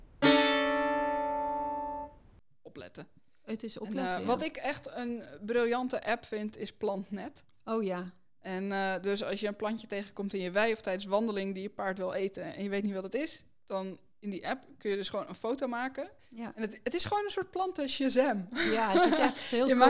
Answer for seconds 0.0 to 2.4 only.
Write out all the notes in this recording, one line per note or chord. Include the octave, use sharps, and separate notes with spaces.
C#4 D4 A4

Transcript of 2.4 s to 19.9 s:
opletten. het is En, opletten. eh, ja. Wat ik echt een briljante app vind, is PlantNet. Oh ja, En eh, dus als je een plantje tegenkomt in je wei of tijdens wandeling die je paard wil eten en je weet niet wat het is, dan in die app kun je dus gewoon een foto maken. Ja, En het, het is gewoon een soort planten Shazam. ja het is echt heel je cool.